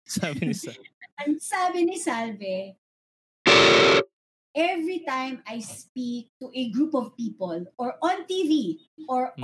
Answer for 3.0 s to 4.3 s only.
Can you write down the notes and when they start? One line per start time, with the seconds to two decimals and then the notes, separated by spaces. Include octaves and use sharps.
3.47 F4 G4 A4 A#4 C#5 D5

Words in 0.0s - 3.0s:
sabi ni Salve. ang sabi ni Salve,